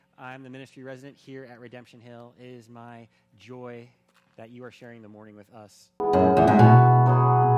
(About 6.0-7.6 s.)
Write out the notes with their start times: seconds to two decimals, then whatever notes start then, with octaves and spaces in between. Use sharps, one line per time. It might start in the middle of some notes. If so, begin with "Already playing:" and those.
Already playing: E3 G#3 B3
6.13 F#2
6.37 E2
6.47 G#2
6.59 B2
7.06 F#3 B3 G#4